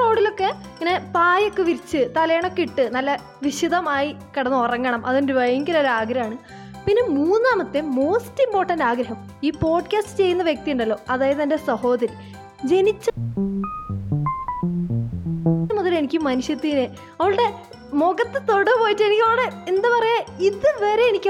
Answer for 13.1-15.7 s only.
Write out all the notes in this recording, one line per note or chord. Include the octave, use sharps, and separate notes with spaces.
A#2
G3
D#6
G2
D3
C6
B5
F3
A#2
F2
E3
E3